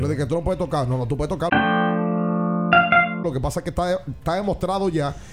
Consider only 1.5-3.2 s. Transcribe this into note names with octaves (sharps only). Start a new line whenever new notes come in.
F3 A3 D4 G5
F5
F5